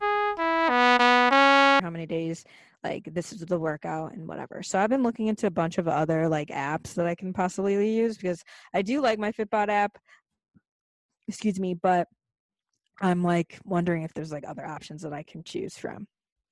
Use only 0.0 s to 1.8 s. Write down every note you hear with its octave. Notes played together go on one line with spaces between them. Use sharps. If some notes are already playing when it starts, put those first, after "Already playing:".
Already playing: G#4
E4
B3
B3
C#4